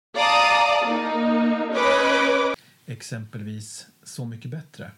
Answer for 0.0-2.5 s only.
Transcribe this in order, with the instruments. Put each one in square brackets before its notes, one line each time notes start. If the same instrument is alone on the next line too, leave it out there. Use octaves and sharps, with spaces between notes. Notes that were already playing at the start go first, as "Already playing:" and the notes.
[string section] D5 F5 A5 A#5 D#6
A#3 D#4
C#4 B4 C#5 D#5 D6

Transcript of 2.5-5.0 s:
exempelvis Så mycket bättre.